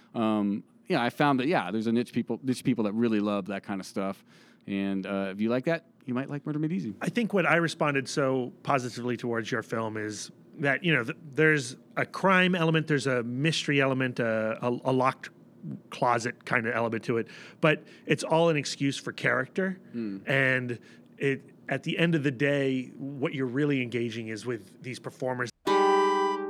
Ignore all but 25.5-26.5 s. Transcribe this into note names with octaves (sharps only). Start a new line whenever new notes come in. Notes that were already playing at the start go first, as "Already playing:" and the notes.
G3 G#3 D#4 G4 B5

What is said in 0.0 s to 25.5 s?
um, yeah, I found that yeah, there's a niche people niche people that really love that kind of stuff, and uh, if you like that, you might like Murder Made Easy. I think what I responded so positively towards your film is that you know th- there's a crime element, there's a mystery element, uh, a, a locked closet kind of element to it, but it's all an excuse for character, and it at the end of the day, what you're really engaging is with these performers